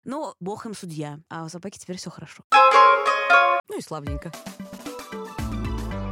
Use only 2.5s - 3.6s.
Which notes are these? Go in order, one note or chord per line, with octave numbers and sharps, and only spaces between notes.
C5 G#5 E6
G#4 A#4 C#5 C6
C#5 D#5
F4 C#5